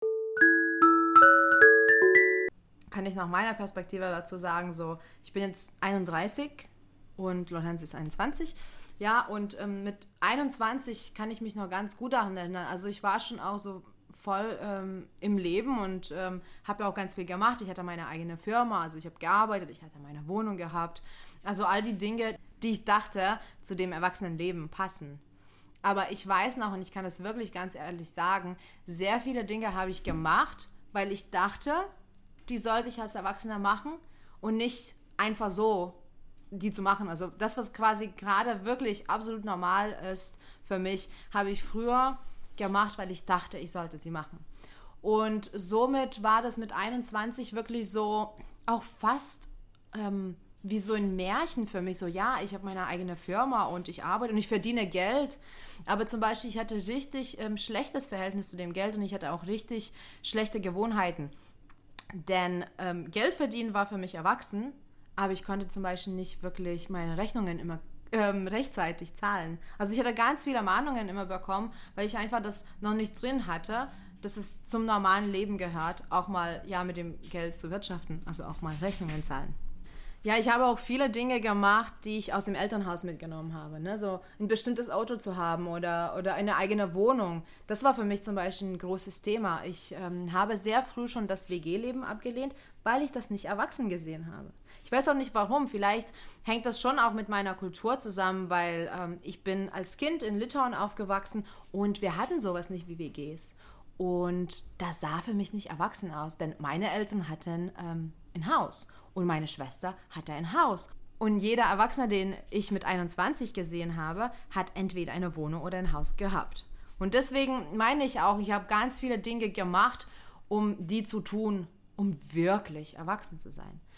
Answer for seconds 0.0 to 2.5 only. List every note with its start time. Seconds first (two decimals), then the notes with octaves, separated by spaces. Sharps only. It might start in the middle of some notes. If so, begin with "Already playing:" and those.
0.02 A4
0.37 F#6
0.41 E4 G#6
0.82 E4 E6
1.16 E6
1.22 C#5 F#6
1.52 F#6
1.61 A4 G#6
1.89 A6
2.02 F#4
2.15 B6